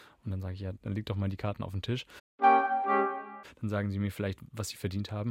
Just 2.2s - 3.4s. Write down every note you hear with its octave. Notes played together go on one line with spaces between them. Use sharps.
A#3 C#4 G4 G5
G#3 C#4 G4